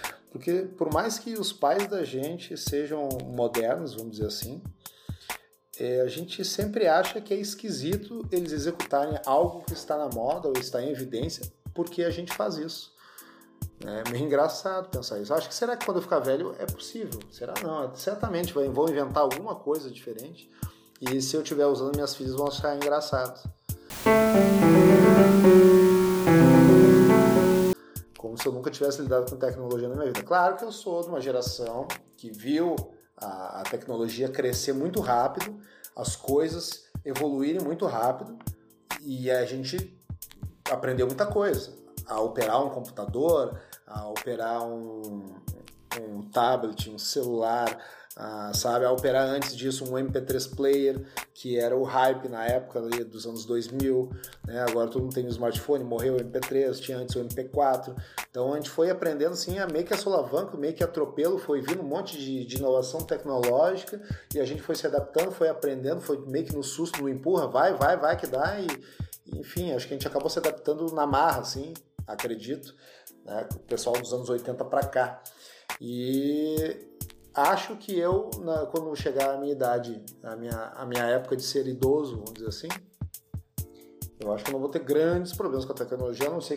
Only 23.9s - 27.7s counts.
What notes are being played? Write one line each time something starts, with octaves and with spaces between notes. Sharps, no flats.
A3
G3
E3
F#3
G3
A3
G3
F#3
E3
C3
E3
F#3
G3
A3
F#3